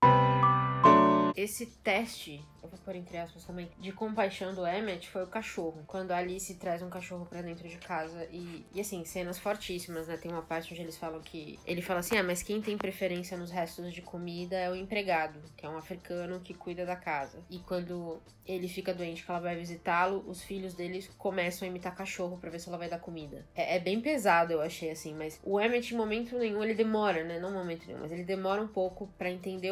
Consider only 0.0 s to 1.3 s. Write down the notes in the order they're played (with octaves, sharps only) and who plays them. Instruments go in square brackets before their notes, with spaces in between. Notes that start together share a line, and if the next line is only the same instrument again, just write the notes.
[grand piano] C3 G3 B3 [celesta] B5
[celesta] D6
[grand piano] F#3 A3 D4 [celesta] C6